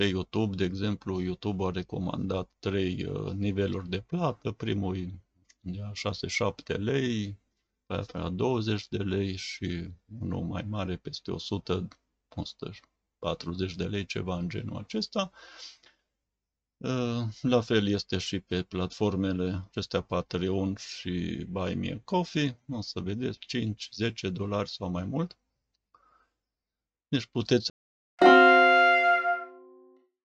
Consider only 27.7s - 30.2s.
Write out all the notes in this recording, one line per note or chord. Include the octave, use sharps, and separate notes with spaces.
C4 F#4 F5